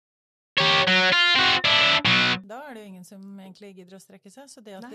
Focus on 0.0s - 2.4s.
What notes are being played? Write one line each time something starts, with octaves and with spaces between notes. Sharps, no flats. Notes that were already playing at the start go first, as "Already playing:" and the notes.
G4 C#5
F#3
F4
C4 F#4
D4 E4
B2 F#3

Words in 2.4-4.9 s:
Da er det jo ingen som egentlig gidder å strekke seg. Så det at Nei.